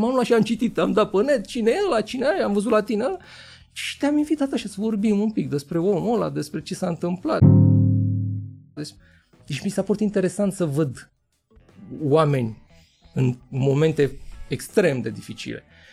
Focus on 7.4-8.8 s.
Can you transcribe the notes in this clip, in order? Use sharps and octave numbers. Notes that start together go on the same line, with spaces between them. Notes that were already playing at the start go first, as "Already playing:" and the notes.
G#2 D3 F#3 C4